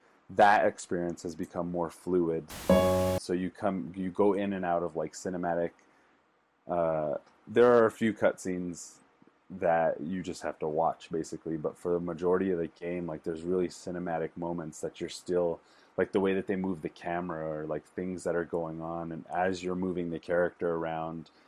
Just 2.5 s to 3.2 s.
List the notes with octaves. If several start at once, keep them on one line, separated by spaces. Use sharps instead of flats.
F#2 C#5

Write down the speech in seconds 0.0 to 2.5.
that experience has become more fluid.